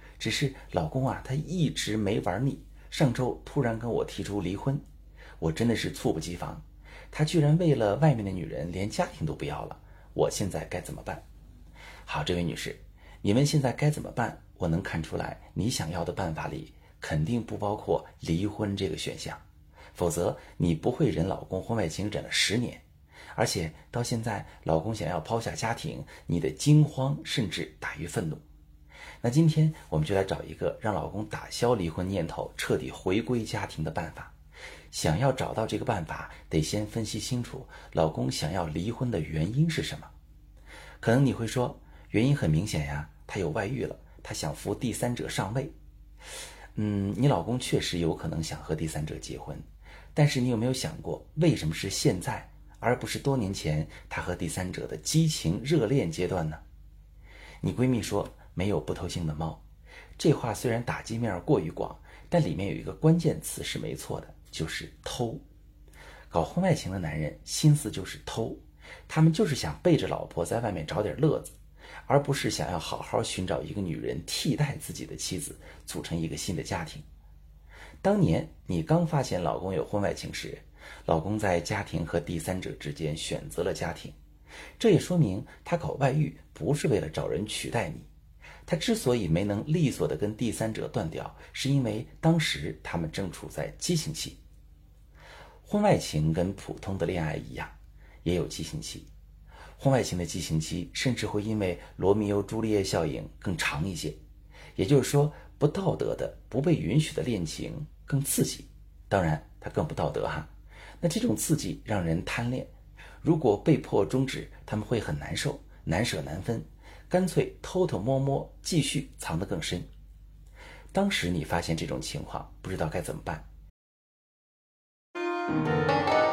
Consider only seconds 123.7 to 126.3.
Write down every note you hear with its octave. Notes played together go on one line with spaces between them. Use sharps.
D#4 F4
D#2 B2 D#3
F#1 D3 B3 A4 A#4
C#4 D4
E3 D#4 G4 A4 D#5 F#5 G5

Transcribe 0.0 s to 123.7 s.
只是老公啊，他一直没玩腻。上周突然跟我提出离婚，我真的是猝不及防。他居然为了外面的女人，连家庭都不要了。我现在该怎么办？好，这位女士，你们现在该怎么办？我能看出来，你想要的办法里。肯定不包括离婚这个选项，否则你不会忍老公婚外情忍了十年，而且到现在老公想要抛下家庭，你的惊慌甚至大于愤怒。那今天我们就来找一个让老公打消离婚念头、彻底回归家庭的办法。想要找到这个办法，得先分析清楚老公想要离婚的原因是什么。可能你会说，原因很明显呀，他有外遇了，他想扶第三者上位。嗯，你老公确实有可能想和第三者结婚，但是你有没有想过，为什么是现在，而不是多年前他和第三者的激情热恋阶段呢？你闺蜜说没有不偷腥的猫，这话虽然打击面过于广，但里面有一个关键词是没错的，就是偷。搞婚外情的男人心思就是偷，他们就是想背着老婆在外面找点乐子。而不是想要好好寻找一个女人替代自己的妻子，组成一个新的家庭。当年你刚发现老公有婚外情时，老公在家庭和第三者之间选择了家庭，这也说明他搞外遇不是为了找人取代你。他之所以没能利索的跟第三者断掉，是因为当时他们正处在激情期。婚外情跟普通的恋爱一样，也有激情期。婚外情的激情期甚至会因为罗密欧朱丽叶效应更长一些，也就是说，不道德的、不被允许的恋情更刺激，当然它更不道德哈。那这种刺激让人贪恋，如果被迫终止，他们会很难受，难舍难分，干脆偷偷摸摸继续藏得更深。当时你发现这种情况，不知道该怎么办，